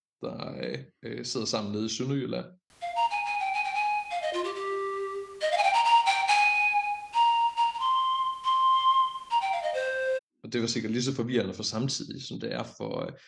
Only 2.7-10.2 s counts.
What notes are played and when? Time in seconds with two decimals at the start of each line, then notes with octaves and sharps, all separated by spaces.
2.82 F5
2.96 A#5
3.11 G#5
3.25 G#5
3.40 G5
3.54 G#5
3.64 G5
3.74 G#5
4.11 F5
4.22 D#5
4.33 F4
4.44 G4
4.55 G4
5.41 D#5
5.52 F5
5.58 G#5
5.63 G5
5.74 A#5
5.85 A#5
6.06 G5
6.28 G#5
7.14 A#5
7.58 A#5
7.74 A#5
7.80 C6
8.44 C6
9.31 A#5
9.41 G5
9.52 F5
9.63 D#5
9.74 C5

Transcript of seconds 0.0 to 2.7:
der øh, øh, sidder sammen nede i Sønderjylland.